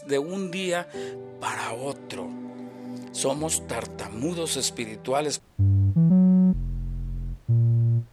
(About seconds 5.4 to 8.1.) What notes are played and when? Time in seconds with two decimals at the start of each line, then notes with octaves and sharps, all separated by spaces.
5.58 G2
5.96 E3
6.10 F#3
6.53 F1
7.48 A#2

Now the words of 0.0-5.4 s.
de un día para otro. Somos tartamudos espirituales